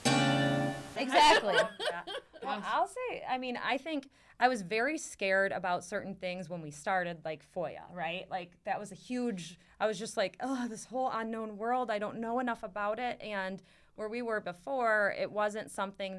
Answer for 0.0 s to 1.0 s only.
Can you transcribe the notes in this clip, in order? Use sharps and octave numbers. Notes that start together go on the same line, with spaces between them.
E2 A2 C#3 D4 D5 G5